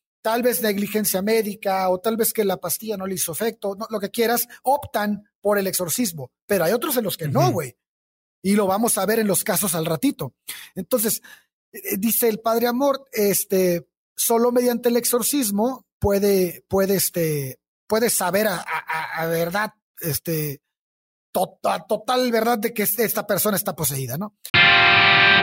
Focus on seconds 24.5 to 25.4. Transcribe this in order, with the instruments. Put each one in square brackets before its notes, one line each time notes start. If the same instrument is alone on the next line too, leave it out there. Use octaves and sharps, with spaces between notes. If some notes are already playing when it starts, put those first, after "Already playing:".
[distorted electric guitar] G3 F4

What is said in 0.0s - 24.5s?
tal vez negligencia médica o tal vez que la pastilla no le hizo efecto, lo que quieras, optan por el exorcismo, pero hay otros en los que no, güey. Y lo vamos a ver en los casos al ratito. Entonces, eh, eh, dice el Padre Amor, este, solo mediante el exorcismo puede, puede, este, puede saber a, verdad, este, total, total verdad de que esta persona está poseída, ¿no?